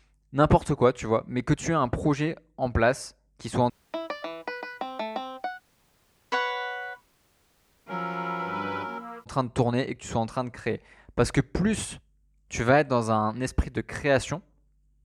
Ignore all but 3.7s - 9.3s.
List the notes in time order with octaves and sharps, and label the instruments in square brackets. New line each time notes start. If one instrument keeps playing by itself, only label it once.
[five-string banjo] E4
D5
E3
B4
B4
C4
A3
C4
F#5
[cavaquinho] B4 C#5 F#5
[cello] F3 [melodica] F#3 C#4 A#4 [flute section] B5 E6
[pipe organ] G2 B4
A#3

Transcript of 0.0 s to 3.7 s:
n'importe quoi, tu vois, mais que tu aies un projet en place qui soit en